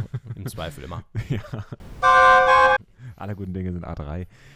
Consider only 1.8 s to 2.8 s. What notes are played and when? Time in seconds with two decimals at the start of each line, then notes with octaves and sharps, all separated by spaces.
2.03 C5 F#5 D6
2.48 C5 G#5 C#6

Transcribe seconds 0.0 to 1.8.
Im Zweifel immer. ja,